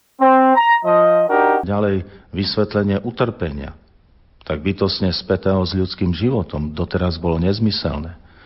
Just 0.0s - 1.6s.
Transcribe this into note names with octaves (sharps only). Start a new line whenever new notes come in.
C4
A#5
F3 D#5
D4 D#4 F#4 G4 A#4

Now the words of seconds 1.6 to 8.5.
ďalej, vysvetlenie utrpenia, tak bytosne spätého s ľudským životom, doteraz bolo nezmyselné.